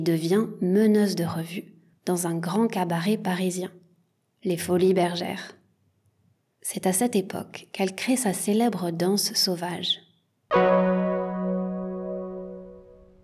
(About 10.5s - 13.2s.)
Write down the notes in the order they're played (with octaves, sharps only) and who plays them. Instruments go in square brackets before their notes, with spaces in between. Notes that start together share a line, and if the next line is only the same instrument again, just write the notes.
[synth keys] F#3 B4 C#5 D#5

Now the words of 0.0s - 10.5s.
devient meneuse de revue dans un grand cabaret parisien, les Folies Bergères. C'est à cette époque qu'elle crée sa célèbre danse sauvage.